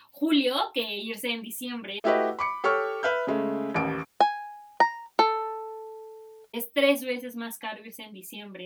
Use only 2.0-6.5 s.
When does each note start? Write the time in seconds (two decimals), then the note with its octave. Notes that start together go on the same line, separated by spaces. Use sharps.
2.04 A3 E4 F#4 G4 B4 D#5
2.39 B5 D6 C#7
2.64 G4 A4 C#5 C#6 F6
3.03 B4 E5 F6 G6
3.27 C#3 G#3 A3
3.74 A1 D#2 D7
4.20 G#5
4.80 A#5
5.19 A4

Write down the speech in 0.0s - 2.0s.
julio que irse en diciembre.